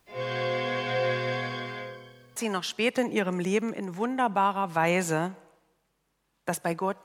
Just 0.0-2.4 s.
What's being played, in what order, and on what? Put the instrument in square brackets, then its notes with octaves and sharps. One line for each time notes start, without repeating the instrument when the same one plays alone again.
[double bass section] B2 [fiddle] G#3 F5 [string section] F#4 C5 [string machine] C#6 G6 G#6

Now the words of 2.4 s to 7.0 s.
sie noch später in ihrem Leben in wunderbarer Weise, dass bei Gott